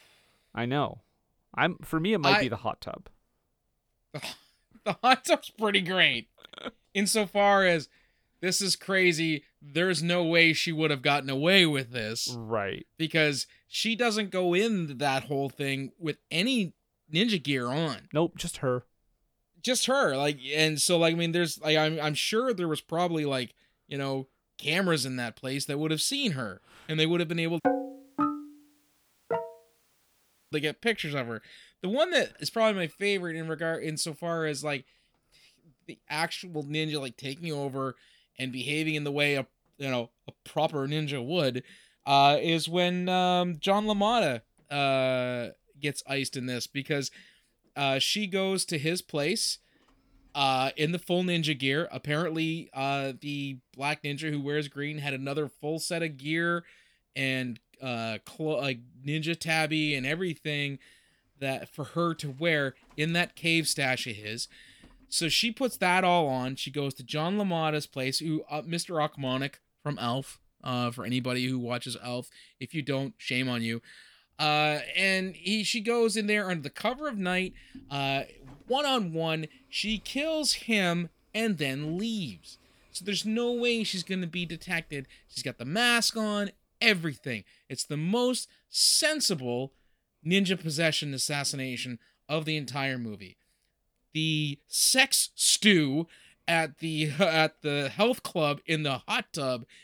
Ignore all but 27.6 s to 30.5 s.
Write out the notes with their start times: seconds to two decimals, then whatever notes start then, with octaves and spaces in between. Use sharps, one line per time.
27.65 C#4 B4 C5 F#5
28.19 D4 D#6 E6
29.31 A#4 E5 A#5